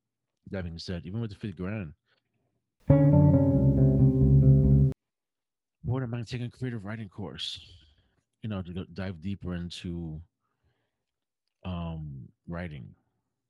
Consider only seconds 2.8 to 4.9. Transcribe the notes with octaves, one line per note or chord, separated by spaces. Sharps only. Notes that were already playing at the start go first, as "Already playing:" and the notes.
D3 C#4
F#2 D4
C3 C#4
C#2
C3
C3
C#2
C3
C#2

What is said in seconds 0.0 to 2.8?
that being said, even with the fifty grand,